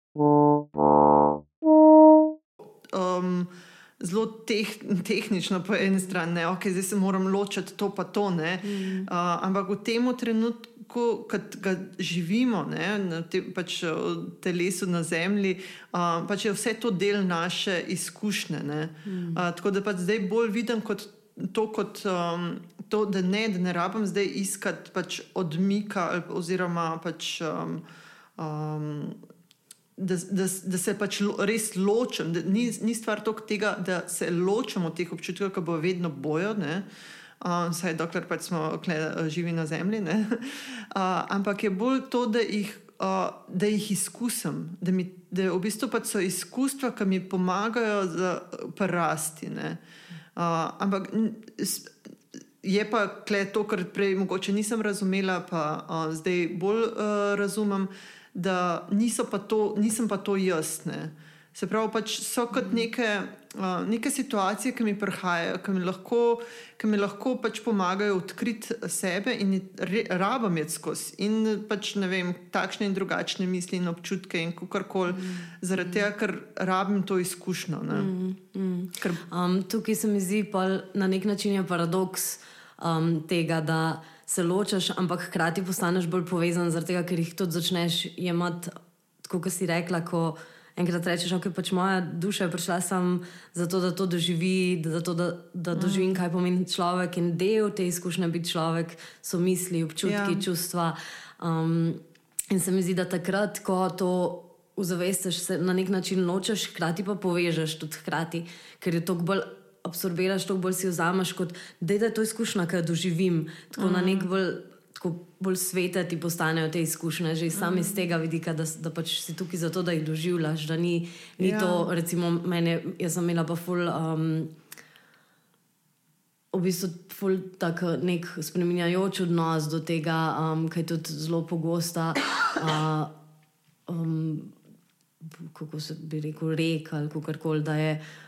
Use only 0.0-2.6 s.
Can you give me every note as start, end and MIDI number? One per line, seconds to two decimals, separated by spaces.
0.18 0.57 50
0.76 1.32 38
1.65 2.30 63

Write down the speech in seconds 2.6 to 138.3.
Um, Zelo teh, tehnično, po eni strani, da okay, se moram ločiti to, pa to. Mm. Uh, ampak v tem trenutku, ko ga živimo, ne, na tem pač, telesu na zemlji, uh, pač je vse to del naše izkušnje. Mm. Uh, tako da pač zdaj bolj vidim kot to, kot, um, to da, ne, da ne rabim zdaj iskati pač odmika oziroma pač. Um, um, Da, da, da se pač lo, res ločim, da ni, ni stvar tega, da se ločim od teh občutkov, ki bo vedno bojo. Uh, vsaj dokler pač smo kle, uh, živi na zemlji. Uh, ampak je bolj to, da jih, uh, da jih izkusim, da, mi, da v bistvu pač so izkustva, ki mi pomagajo za prasti. Uh, ampak je pa kle to, kar prej mogoče nisem razumela, pa uh, zdaj bolj uh, razumem, da pa to, nisem pa to jaz. Ne. Se pravi, pač so kot neke, uh, neke situacije, ki mi prihajajo, ki mi lahko, ki mi lahko pač pomagajo odkriti sebe in rabam je skozi. In pač ne vem, takšne in drugačne misli in občutke in kar koli, mm. zaradi tega, ker rabim to izkušnjo. Mm, mm. Ker... Um, tukaj se mi zdi pa na nek način paradoks um, tega, da se ločaš, ampak hkrati postaneš bolj povezan, tega, ker jih tudi začneš jemati, kot si rekla enkrat rečeš, da okay, pač moja duša je prišla sem zato, da to doživi, da, da, da mm. doživim, kaj pomeni človek in del te izkušnje biti človek, so misli, občutki, ja. čustva. Um, in se mi zdi, da takrat, ko to uzavestiš, se na nek način ločeš, hkrati pa povežeš tudi hkrati, ker je to bolj. Absorbiraš to, bolj si vzameš, kot da je to izkušnja, ki jo doživim. Tako mm. na nek bolj tako bolj svete ti postanejo te izkušnje, že sami iz mm. tega vidika, da, da pač si tukaj zato, da jih doživljaš. Da ni, ni ja. to, recimo, meni, jaz sem imela pa ful. Um, V bistvu je tako nek spremenjajoč odnos do tega, um, kaj je tudi zelo pogosta. Uh, um, kako se bi rekel, reka ali kako koli, da je